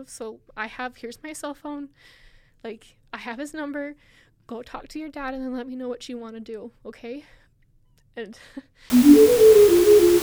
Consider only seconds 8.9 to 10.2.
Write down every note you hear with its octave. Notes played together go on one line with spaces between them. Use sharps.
B3
D4
A4
B4
A4
G#4
F4
G#4
F4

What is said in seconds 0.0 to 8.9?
So I have, here's my cell phone. Like, I have his number. Go talk to your dad and then let me know what you want to do. Okay. And